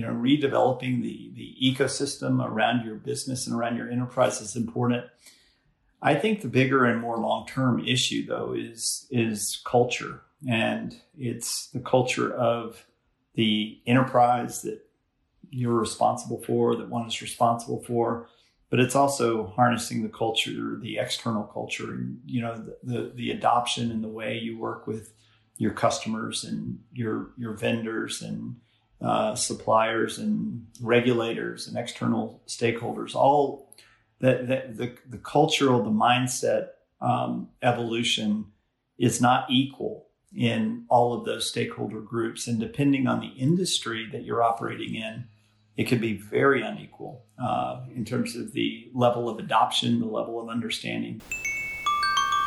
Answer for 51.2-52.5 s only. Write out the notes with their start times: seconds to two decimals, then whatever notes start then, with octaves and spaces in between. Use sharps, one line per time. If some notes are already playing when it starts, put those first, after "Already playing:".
51.32 E7
51.45 C#7
51.57 E7
51.86 D6
52.03 G6
52.17 C#6
52.32 D6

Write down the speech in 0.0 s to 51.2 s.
know, redeveloping the, the ecosystem around your business and around your enterprise is important. I think the bigger and more long term issue, though, is is culture, and it's the culture of the enterprise that you're responsible for, that one is responsible for, but it's also harnessing the culture, the external culture, and you know the, the, the adoption and the way you work with your customers and your your vendors and uh, suppliers and regulators and external stakeholders, all that, that the, the cultural, the mindset um, evolution is not equal in all of those stakeholder groups. And depending on the industry that you're operating in, it could be very unequal uh, in terms of the level of adoption, the level of understanding,